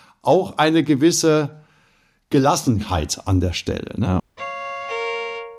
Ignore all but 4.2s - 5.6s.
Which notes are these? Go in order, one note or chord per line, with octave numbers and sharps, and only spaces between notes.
C#5 F5
A#4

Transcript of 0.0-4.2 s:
auch eine gewisse Gelassenheit an der Stelle ne?